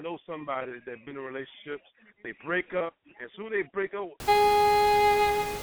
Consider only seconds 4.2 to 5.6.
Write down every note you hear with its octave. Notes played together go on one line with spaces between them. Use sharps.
G#4